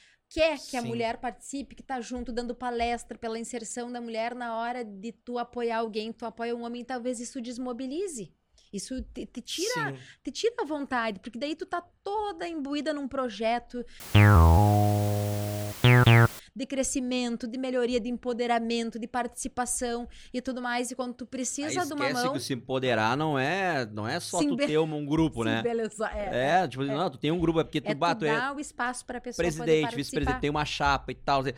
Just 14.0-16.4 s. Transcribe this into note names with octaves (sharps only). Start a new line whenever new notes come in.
G#2
E2
G#2
B2
A#2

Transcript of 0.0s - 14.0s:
quer que a Sim. mulher participe, que tá junto dando palestra pela inserção da mulher na hora de tu apoiar alguém, tu apoia um homem, talvez isso desmobilize. Isso te, te tira Sim. te tira a vontade, porque daí tu tá toda imbuída num projeto